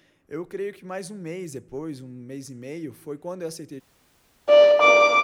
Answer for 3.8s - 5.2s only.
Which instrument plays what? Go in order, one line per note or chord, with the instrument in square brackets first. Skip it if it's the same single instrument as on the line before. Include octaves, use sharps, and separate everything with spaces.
[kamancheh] D5
D6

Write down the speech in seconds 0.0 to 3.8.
eu creio que mais um mês depois, um mês e meio, foi quando eu aceitei